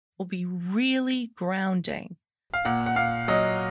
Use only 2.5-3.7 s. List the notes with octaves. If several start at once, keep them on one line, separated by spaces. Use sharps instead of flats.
F5
A#2 F#5
F#5
A#2 F5
F#3 D#5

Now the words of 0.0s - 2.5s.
will be really grounding